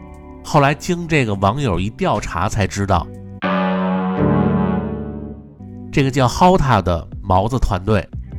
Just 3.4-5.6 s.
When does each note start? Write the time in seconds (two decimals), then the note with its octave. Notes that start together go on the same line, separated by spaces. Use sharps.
3.44 F#2 C#5 D5 F#5
4.17 D2 G#2 D3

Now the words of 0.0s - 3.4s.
后来经这个网友一调查才知道，